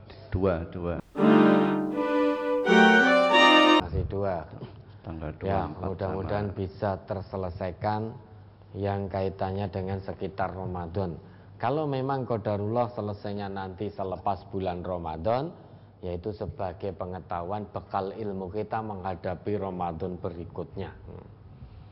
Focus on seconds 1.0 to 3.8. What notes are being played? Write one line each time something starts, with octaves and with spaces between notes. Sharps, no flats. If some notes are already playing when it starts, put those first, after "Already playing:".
D3 G3 A3 D#4 F4
D4 B4
F#3 A3 G4 A#4 F#5 G5
C4 D5
C4 D#4 F4 D5 A#5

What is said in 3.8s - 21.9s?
Masih dua. Tanggal dua. Ya, mudah-mudahan bisa terselesaikan yang kaitannya dengan sekitar Ramadan kalau memang kodarullah selesainya nanti selepas bulan Ramadan, yaitu sebagai pengetahuan bekal ilmu kita menghadapi Ramadan berikutnya.